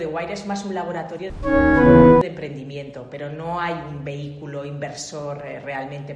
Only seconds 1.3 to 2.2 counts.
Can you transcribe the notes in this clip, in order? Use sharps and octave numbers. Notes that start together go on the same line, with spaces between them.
D#2 D#3 C#4 C#5
D#2 C#3 E3 B3 B4